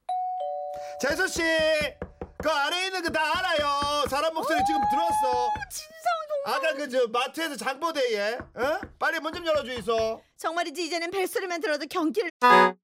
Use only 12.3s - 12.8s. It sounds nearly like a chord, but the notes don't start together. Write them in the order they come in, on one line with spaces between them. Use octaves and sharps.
B3 G#4 F#3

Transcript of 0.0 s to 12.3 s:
재수 씨, 그 안에 있는 거다 알아요. 사람 목소리 지금 들었어. 아까 그저 마트에서 장보대에 어? 빨리 문좀 열어주이소. 정말이지 이제는 벨소리만 들어도 경기를